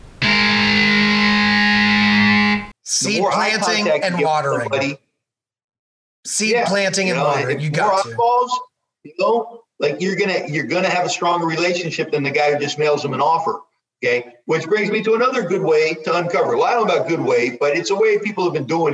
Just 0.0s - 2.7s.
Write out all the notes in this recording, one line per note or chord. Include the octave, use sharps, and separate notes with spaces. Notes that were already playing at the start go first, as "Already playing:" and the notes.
G#3 A#4